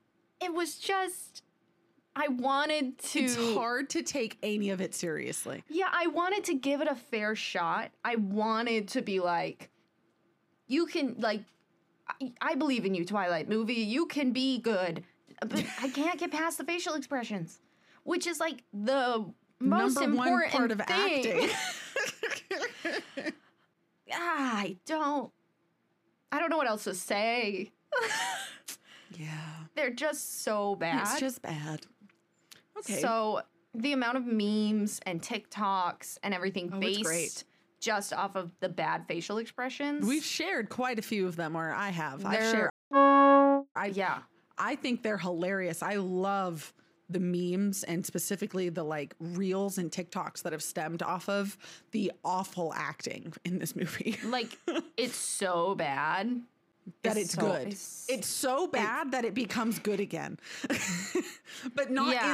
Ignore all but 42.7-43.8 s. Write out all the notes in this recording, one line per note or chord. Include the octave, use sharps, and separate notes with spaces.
C#4 C#5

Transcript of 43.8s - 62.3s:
I, yeah. I think they're hilarious. I love the memes and specifically the like reels and TikToks that have stemmed off of the awful acting in this movie. Like it's so bad that It's it's, so- good. it's- It's, so bad that it becomes good again. but not Yeah.